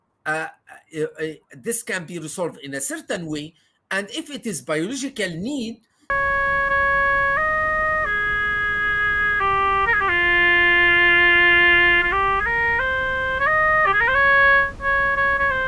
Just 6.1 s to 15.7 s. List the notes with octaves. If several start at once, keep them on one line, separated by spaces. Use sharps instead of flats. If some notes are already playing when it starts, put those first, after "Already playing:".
Already playing: C#5
C#5
D#5
G#4
G4
A#4
G#4
G4
F4
F4
G4
G#4
A#4
C5
C#5
D#5
G4
G#4
A#4
C5
C#5
C#5
C#5
C#5
C5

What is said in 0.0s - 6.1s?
uh, uh, this can be resolved in a certain way. And if it is biological need